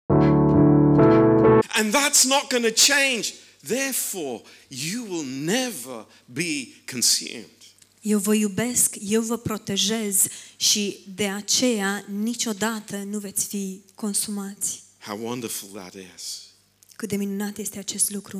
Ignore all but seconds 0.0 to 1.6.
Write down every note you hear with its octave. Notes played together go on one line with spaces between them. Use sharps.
D2 D3 F#3 A3 E4
D2 D3 F#3 A3 E4
B2 A3 E4 A4
B2 A3 E4 A4